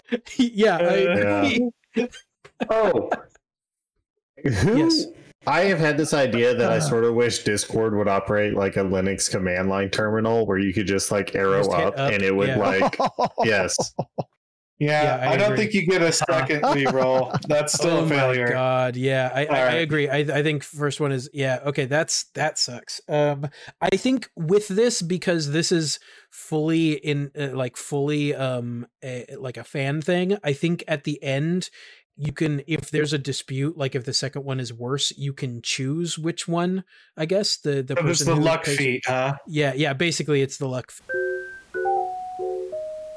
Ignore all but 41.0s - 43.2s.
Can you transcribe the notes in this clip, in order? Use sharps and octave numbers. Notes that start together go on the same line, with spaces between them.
F#4 C5 G6
F#4 A4 C5 F#6
G5
F#5
F#4 A4 C5
D#5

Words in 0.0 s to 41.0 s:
yeah, I Uh, agree. Oh, who? Yes. I have had this idea that I sort of wish Discord would operate like a Linux command line terminal where you could just like arrow Just up, up, and it would yeah. like yes. Yeah, Yeah, I I, don't think you get a second reroll. That's still oh a failure. my god, yeah, I, I, All I agree. I, I think first one is yeah, okay. That's that sucks. Um, I think with this because this is fully in uh, like fully um a, like a fan thing. I think at the end you can if there's a dispute like if the second one is worse you can choose which one i guess the the So this is person the luck pays- feat, huh? Yeah, yeah. Basically, it's the luck.